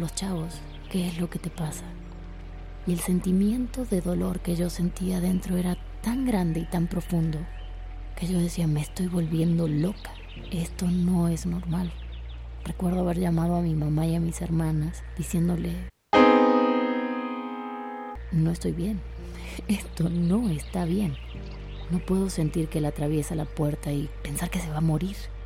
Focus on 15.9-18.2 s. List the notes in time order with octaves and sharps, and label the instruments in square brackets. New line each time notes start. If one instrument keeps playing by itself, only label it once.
[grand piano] B3 C4 D#4 G#4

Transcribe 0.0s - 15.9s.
los chavos. ¿Qué es lo que te pasa? Y el sentimiento de dolor que yo sentía dentro era tan grande y tan profundo que yo decía, me estoy volviendo loca, esto no es normal. Recuerdo haber llamado a mi mamá y a mis hermanas diciéndole,